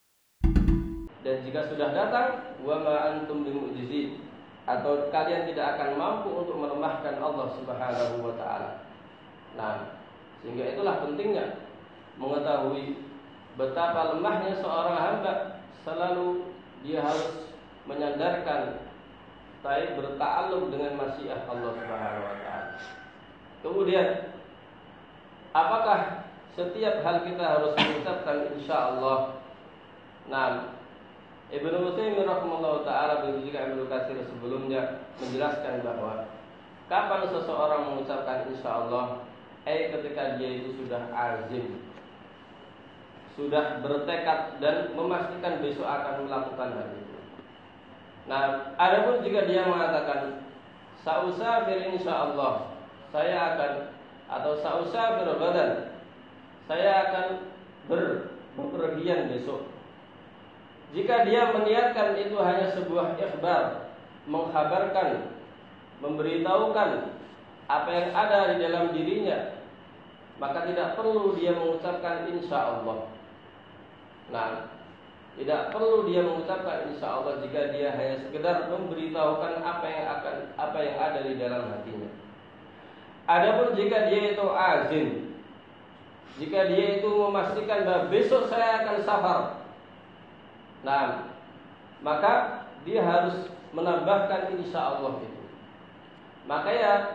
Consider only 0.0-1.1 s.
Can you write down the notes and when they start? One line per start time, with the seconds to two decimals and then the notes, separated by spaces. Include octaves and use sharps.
0.44 E4
0.56 D4
0.68 E4